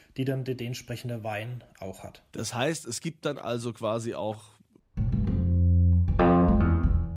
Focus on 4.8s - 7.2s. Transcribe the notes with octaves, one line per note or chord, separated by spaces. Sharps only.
A2
G2
F2
E2
F2
F2
E2
E2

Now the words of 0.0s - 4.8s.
die dann der entsprechende Wein auch hat. Das heißt, es gibt dann also quasi auch